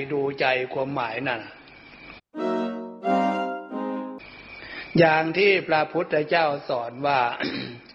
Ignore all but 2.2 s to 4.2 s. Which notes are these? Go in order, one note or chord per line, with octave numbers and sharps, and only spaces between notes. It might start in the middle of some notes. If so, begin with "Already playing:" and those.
F#3 A#3 D#4 E5
G3 C4 D#4 F5
G#3 C4 D#4